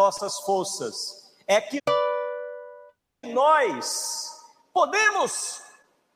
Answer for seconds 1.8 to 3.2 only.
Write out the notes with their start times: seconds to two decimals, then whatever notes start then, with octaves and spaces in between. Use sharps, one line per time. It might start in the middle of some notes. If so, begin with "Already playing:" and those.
1.87 B4 D5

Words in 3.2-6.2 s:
nós podemos